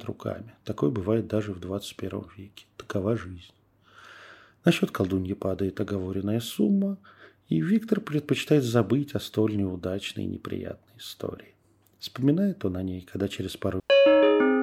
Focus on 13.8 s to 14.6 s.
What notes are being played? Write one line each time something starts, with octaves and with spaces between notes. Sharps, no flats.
C#5
D#4
G#4
C4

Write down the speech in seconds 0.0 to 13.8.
руками. Такое бывает даже в 21 веке. Такова жизнь. На счет колдуньи падает оговоренная сумма, и Виктор предпочитает забыть о столь неудачной и неприятной истории. Вспоминает он о ней, когда через пару